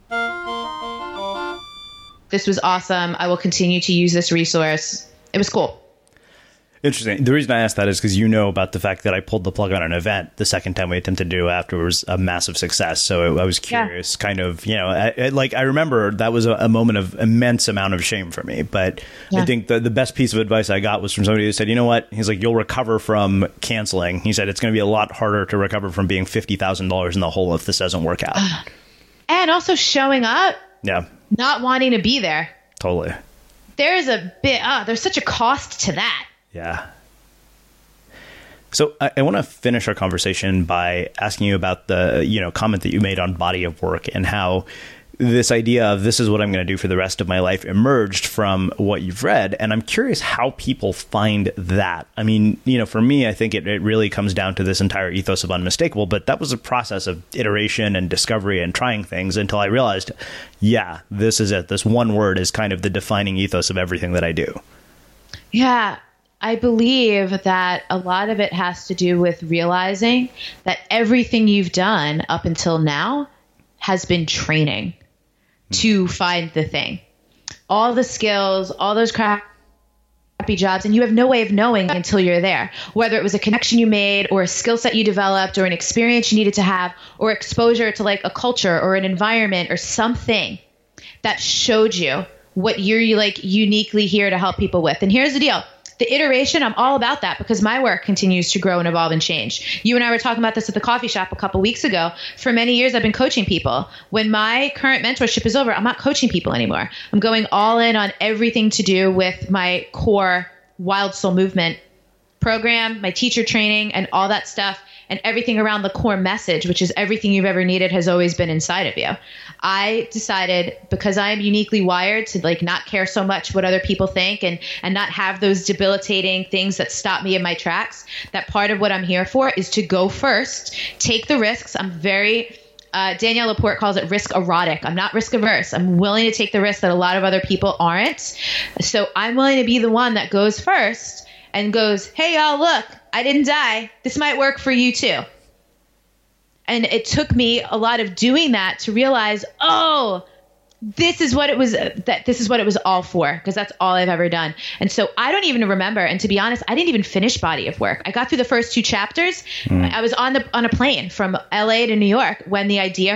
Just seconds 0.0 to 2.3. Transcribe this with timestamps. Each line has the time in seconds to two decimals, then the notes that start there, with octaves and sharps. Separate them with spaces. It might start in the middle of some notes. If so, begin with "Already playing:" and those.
0.11 A#3 F5
0.28 F4
0.46 A#3 C6
0.63 D#4
0.81 A#3
0.99 D4 F4
1.15 G3 D6
1.34 D4 F4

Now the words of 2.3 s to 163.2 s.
This was awesome. I will continue to use this resource." It was cool. Interesting. The reason I asked that is because you know about the fact that I pulled the plug on an event the second time we attempted to do it afterwards a massive success. So I was curious, yeah. kind of, you know, I, I, like I remember that was a, a, moment of immense amount of shame for me. But yeah. I think the, the best piece of advice I got was from somebody who said, you know what? He's like, you'll recover from canceling. He said it's going to be a lot harder to recover from being fifty thousand dollars in the hole if this doesn't work out. and also showing up. Yeah. Not wanting to be there. Totally. There's a bit. Uh, there's such a cost to that. Yeah. So I, I want to finish our conversation by asking you about the you know comment that you made on body of work and how this idea of this is what I'm going to do for the rest of my life emerged from what you've read. And I'm curious how people find that. I mean, you know, for me, I think it, it really comes down to this entire ethos of unmistakable, but that was a process of iteration and discovery and trying things until I realized, yeah, this is it. This one word is kind of the defining ethos of everything that I do. Yeah. I believe that a lot of it has to do with realizing that everything you've done up until now has been training. To find the thing. All the skills, all those crappy jobs, and you have no way of knowing until you're there. Whether it was a connection you made, or a skill set you developed, or an experience you needed to have, or exposure to like a culture or an environment or something that showed you what you're like uniquely here to help people with. And here's the deal the iteration, I'm all about that because my work continues to grow and evolve and change. You and I were talking about this at the coffee shop a couple weeks ago. For many years, I've been coaching people. When my current mentorship is over, I'm not coaching people anymore. I'm going all in on everything to do with my core wild soul movement program, my teacher training, and all that stuff and everything around the core message, which is everything you've ever needed has always been inside of you. I decided because I am uniquely wired to like not care so much what other people think and and not have those debilitating things that stop me in my tracks, that part of what I'm here for is to go first, take the risks. I'm very uh, Danielle Laporte calls it risk erotic. I'm not risk averse. I'm willing to take the risk that a lot of other people aren't. So I'm willing to be the one that goes first and goes, hey, y'all, look, I didn't die. This might work for you too. And it took me a lot of doing that to realize, oh, this is what it was that this is what it was all for because that's all I've ever done. And so I don't even remember and to be honest, I didn't even finish body of work. I got through the first two chapters. Mm. I was on the on a plane from LA to New York when the idea